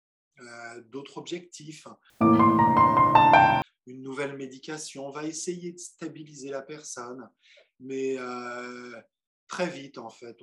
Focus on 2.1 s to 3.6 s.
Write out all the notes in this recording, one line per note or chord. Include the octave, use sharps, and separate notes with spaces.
A2 E3 A#3 D6
C6
A#5
C6
C6
A5
G5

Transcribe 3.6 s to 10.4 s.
une nouvelle médication. On va essayer de stabiliser la personne, mais euh, très vite, en fait,